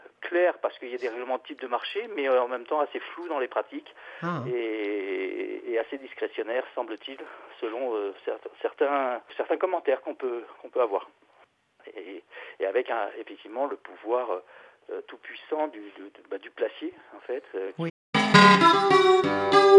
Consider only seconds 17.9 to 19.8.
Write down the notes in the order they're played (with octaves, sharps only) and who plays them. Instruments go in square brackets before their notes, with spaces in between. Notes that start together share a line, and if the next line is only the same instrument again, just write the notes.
[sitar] G#3
F#3
E4
G4
F#4
G2
G4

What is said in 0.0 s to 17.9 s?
claires parce qu'il y a des règlements de type de marché, mais euh, en même temps assez flous dans les pratiques Ah, et, et assez discrétionnaires, semble-t-il, selon euh, certains, certains commentaires qu'on peut, qu'on peut avoir. Et, et avec un, effectivement le pouvoir euh, tout puissant du, du, du- bah, du placier, en fait, qui Oui.